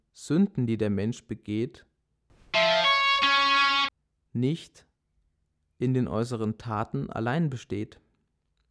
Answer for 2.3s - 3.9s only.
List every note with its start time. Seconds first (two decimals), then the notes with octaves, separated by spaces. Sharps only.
2.55 F3 E5
2.84 C#5 C#6
3.23 C#4